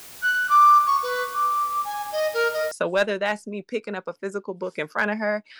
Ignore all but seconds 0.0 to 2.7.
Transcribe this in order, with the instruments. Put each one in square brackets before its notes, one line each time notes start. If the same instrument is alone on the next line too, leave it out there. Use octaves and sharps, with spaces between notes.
[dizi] F#6
D6
C#6
B4
D6
G#5
D#5
A#4
D#5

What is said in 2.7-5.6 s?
So whether that's me picking up a physical book in front of her